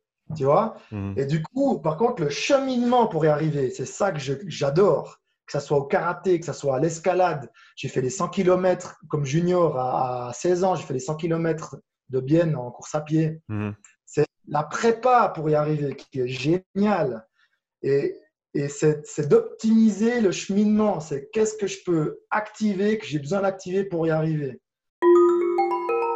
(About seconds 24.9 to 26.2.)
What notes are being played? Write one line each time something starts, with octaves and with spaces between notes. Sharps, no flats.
F4
D#6
E6
G4
G5
B5
A#4
A#5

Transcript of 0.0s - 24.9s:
Tu vois? Et du coup, par contre, le cheminement pour y arriver, c'est ça que j'adore. Que ce soit au karaté, que ce soit à l'escalade. J'ai fait les 100 km comme junior à, 16 ans. J'ai fait les 100 km de Bienne en course à pied. C'est la prépa pour y arriver qui est géniale. Et et c'est d'optimiser le cheminement. C'est qu'est-ce que je peux activer, que j'ai besoin d'activer pour y arriver.